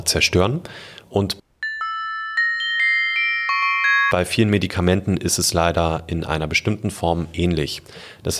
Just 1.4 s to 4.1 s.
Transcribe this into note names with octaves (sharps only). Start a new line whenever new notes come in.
A6
E6
A#6
G7
C7
D7
C#6
C#6
G#6